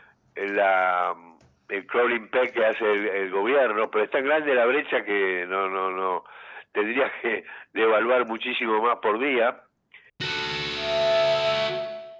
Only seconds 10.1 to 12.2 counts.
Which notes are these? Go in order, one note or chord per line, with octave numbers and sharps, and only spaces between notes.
F#4 A4
E5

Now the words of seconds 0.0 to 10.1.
la, el crawling peg que hace el, gobierno, pero es tan grande la brecha que no, no, no, tendría que devaluar muchísimo más por día.